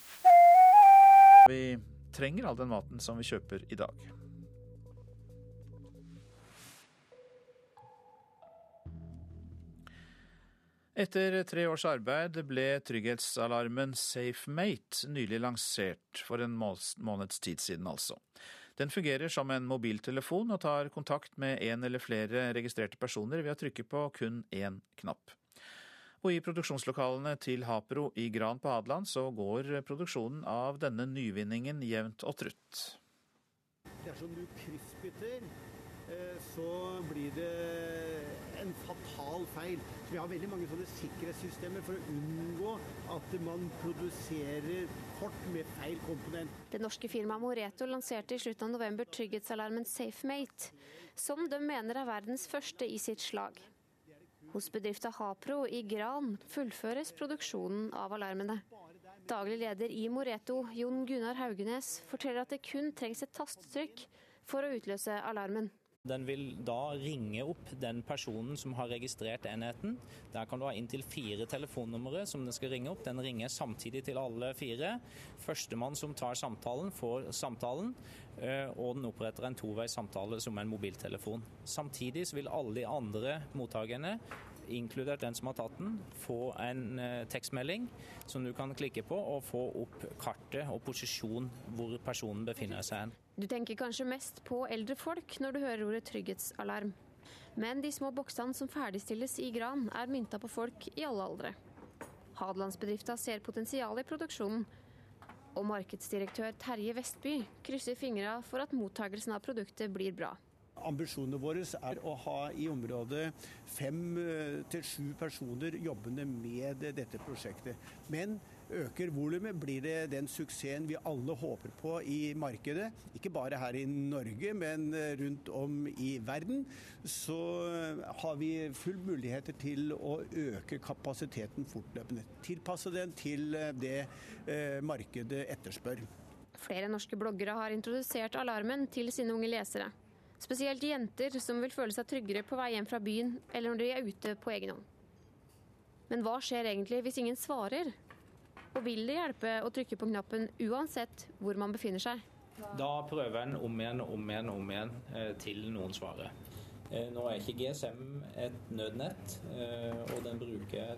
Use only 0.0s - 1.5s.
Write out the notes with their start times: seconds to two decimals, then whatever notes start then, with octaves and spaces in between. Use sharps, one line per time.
0.25 F#5
0.30 F5
0.55 F#5
0.73 G#5
0.83 G5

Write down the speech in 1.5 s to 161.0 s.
vi trenger all den maten som vi kjøper i dag. Etter tre års arbeid ble trygghetsalarmen SafeMate nylig lansert, for en måneds tid siden altså. Den fungerer som en mobiltelefon og tar kontakt med en eller flere registrerte personer ved å trykke på kun én knapp. Og i produksjonslokalene til Hapro i Gran på Hadeland så går produksjonen av denne nyvinningen jevnt og trutt. Det er som du kryssbytter så blir det en fatal feil. Så vi har veldig mange sånne sikkerhetssystemer for å unngå at man produserer kort med feil komponent. Det norske firmaet Moreto lanserte i slutten av november trygghetsalarmen SafeMate, som de mener er verdens første i sitt slag. Hos bedriften Hapro i Gran fullføres produksjonen av alarmene. Daglig leder i Moreto, Jon Gunnar Haugenes, forteller at det kun trengs et tastetrykk for å utløse alarmen. Den vil da ringe opp den personen som har registrert enheten. Der kan du ha inntil fire telefonnumre som den skal ringe opp. Den ringer samtidig til alle fire. Førstemann som tar samtalen, får samtalen, eh, og den oppretter en toveis samtale som en mobiltelefon. Samtidig vil alle de andre mottakerne inkludert den som har tatt den, få en eh, tekstmelding som du kan klikke på og få opp kartet og posisjon hvor personen befinner seg. Du tenker kanskje mest på eldre folk når du hører ordet trygghetsalarm. Men de små boksene som ferdigstilles i Gran, er mynta på folk i alle aldre. Hadelandsbedrifta ser potensial i produksjonen, og markedsdirektør Terje Vestby krysser fingra for at mottagelsen av produktet blir bra. Ambisjonene våre er å ha i området fem eh, til sju personer jobbende med dette prosjektet. Men øker volumet, blir det den suksessen vi alle håper på i markedet, ikke bare her i Norge, men eh, rundt om i verden, så eh, har vi full muligheter til å øke kapasiteten fortløpende. Tilpasse den til det markedet etterspør. Flere norske bloggere har introdusert alarmen til sine unge lesere. Spesielt jenter som vil føle seg tryggere på vei hjem fra byen eller når de er ute på egen hånd. Men hva skjer egentlig hvis ingen svarer? Og vil det hjelpe å trykke på knappen uansett hvor man befinner seg? Da prøver en om igjen, om igjen, om igjen eh, til noen svarer. Eh, nå er ikke GSM et nødnett, eh, og den bruker